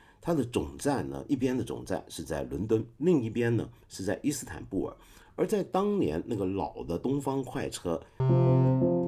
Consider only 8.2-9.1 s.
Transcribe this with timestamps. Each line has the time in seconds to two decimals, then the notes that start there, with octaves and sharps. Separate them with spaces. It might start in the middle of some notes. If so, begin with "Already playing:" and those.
Already playing: C3
8.29 F3
8.47 C4
8.64 C4
8.81 F3